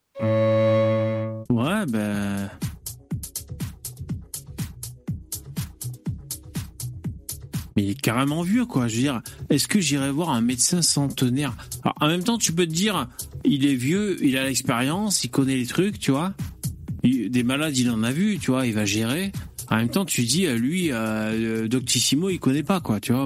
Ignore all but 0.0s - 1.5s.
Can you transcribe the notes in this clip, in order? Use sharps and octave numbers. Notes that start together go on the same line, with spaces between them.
A2 C#5